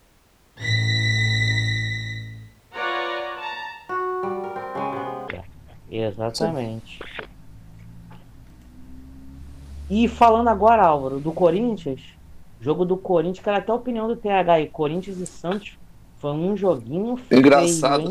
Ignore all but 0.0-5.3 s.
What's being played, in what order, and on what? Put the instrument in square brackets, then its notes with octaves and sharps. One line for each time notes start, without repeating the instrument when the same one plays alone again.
[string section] A1 A#6 B6
[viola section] F4 B4 C#5 D5 F#5 A#5
A5 A#5
[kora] F#4
G3
A#4
C4
C#3 G#3
C3 B3